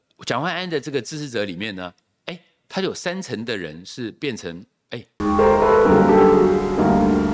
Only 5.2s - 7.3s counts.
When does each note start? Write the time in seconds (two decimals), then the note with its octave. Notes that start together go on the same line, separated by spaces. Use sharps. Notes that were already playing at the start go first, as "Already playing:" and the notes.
Already playing: D#2 D#3 G#3
5.39 A#4 C5
5.62 A4 B4
5.85 F#2 D3 G3 A#3 G#4 A#4
6.08 G4 A4
6.31 F#4 G#4
6.78 D2 D3 G3 A#3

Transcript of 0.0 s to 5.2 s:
蒋万安的这个支持者里面呢，哎，他有三成的人是变成哎